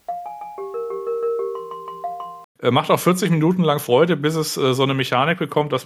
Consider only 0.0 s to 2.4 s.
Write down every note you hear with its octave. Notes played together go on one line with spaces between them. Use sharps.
F5
G#5
G#5
G4
A#4
G4
A#4
A#4
G4
C6
C6
C6
F5
C6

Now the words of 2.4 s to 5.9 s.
Äh, macht auch 40 Minuten lang Freude, bis es äh, so eine Mechanik bekommt, dass